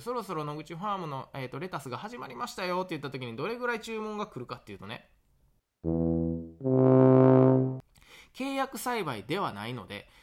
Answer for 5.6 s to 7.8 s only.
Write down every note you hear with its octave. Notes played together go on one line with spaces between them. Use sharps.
E2
C3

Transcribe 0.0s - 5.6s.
そろそろ野口ファームの、えーと、レタスが始まりましたよって言った時にどれぐらい注文が来るかっていうとね、